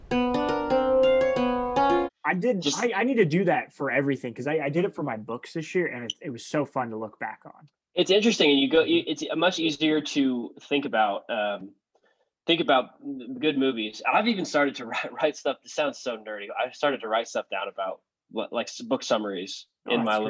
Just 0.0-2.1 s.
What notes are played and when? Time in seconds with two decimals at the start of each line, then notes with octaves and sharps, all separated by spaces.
0.11 B3
0.34 D4
0.49 A#4
0.70 C4
1.03 F5
1.21 C#5
1.36 B3
1.76 C#4
1.90 F4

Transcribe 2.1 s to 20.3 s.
I did. Just- I, I need to do that for everything because I, I did it for my books this year, and it, it was so fun to look back on. It's interesting, and you go. you- It's much easier to think about. Um, think about good movies. I've even started to write, write stuff. This sounds so nerdy. I've started to write stuff down about what- like book summaries Oh, in my little